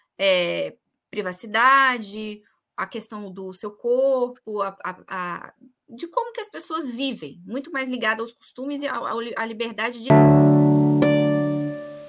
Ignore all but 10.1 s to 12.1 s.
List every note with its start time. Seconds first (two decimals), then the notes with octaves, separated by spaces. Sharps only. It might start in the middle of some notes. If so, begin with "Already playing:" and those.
Already playing: D3 F#3 A3 D5 E5
11.02 D5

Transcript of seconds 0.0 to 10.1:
é, privacidade, a questão do seu corpo, a, a, a de como que as pessoas vivem, muito mais ligada aos costumes e à liberdade de